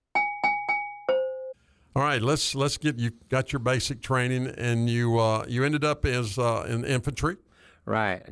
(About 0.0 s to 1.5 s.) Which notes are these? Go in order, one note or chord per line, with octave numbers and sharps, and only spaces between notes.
G#5
G#5
G#5
C5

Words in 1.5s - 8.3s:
All right, let's let's get you got your basic training, and you uh, you ended up as uh, in infantry. Right,